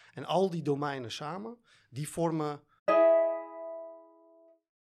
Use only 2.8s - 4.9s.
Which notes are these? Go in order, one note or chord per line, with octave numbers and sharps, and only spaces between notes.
E4 G#4 D#5 E5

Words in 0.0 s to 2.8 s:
En al die domeinen samen, die vormen,